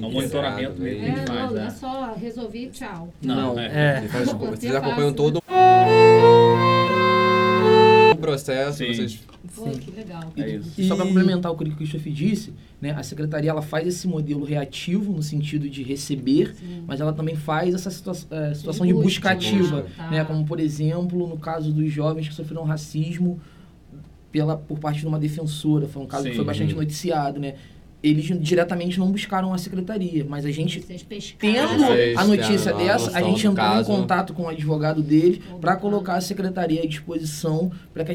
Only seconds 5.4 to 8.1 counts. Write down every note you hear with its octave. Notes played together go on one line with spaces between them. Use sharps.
A#2 F3 F#4
A4
A#4
C5
A2 F#3 C5
A4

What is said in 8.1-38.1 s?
um processo, Sim. vocês Pô, que legal. É isso. E só para complementar o que o Christopher disse, né, a secretaria ela faz esse modelo reativo no sentido de receber, Sim. mas ela também faz essa situa eh, situação de busca, busca ativa, tá. né, como por exemplo no caso dos jovens que sofreram racismo pela por parte de uma defensora, foi um caso Sim. que foi bastante noticiado, né? Eles diretamente não buscaram a secretaria, mas a gente tendo a notícia dessa, a gente entrou caso. em contato com o advogado dele para colocar a secretaria à disposição para que a